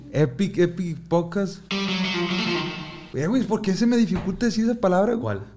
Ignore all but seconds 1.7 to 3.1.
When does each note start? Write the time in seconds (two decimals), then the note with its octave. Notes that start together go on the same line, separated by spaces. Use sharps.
1.72 G3
1.88 F#3
2.05 F#3
2.13 F3
2.30 F#3
2.38 A3
2.47 F3
2.55 D#3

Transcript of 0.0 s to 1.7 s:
epic, epic podcast.